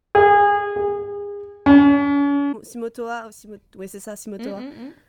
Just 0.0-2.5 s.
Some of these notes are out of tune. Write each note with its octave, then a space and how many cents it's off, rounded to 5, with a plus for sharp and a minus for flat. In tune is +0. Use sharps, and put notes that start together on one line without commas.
G#4 -30
G#4 -35
C#4 +40